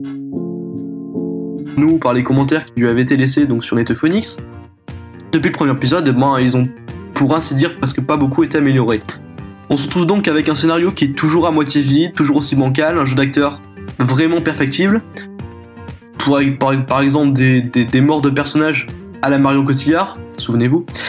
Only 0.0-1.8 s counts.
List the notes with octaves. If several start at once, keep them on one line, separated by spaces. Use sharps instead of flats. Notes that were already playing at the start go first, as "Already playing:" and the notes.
Already playing: C#3
F3 A3 C#4 F4
C#3
F3 A3 C#4 F4
D3